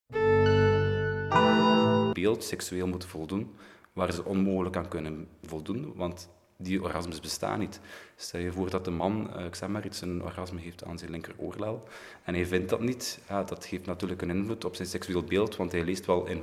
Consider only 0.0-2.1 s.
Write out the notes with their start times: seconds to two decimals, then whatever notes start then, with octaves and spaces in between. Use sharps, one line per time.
0.13 G1 A4
0.46 F#6
1.32 E3 A3 G4 B4 A#5
1.81 A2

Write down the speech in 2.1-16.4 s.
beeld seksueel moeten voldoen waar ze onmogelijk aan kunnen voldoen, want die orgasmes bestaan niet. Stel je voor dat de man, eh, ik zeg maar iets, een orgasme heeft aan zijn linkeroorlel en hij vindt dat niet. Ja, dat geeft natuurlijk een invloed op zijn seksueel beeld, want hij leest wel in